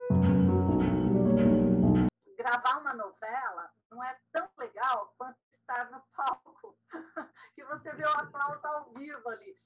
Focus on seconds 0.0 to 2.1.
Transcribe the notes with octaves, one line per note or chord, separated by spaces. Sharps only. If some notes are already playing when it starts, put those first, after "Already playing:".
Already playing: B4
F#2
F#2
F#3
B1
B1
G3
D5
A#3 C#5
B1
F#3
B1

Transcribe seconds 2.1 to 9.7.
gravar uma novela não é tão legal quanto estar no palco, que você vê o aplauso ao vivo ali.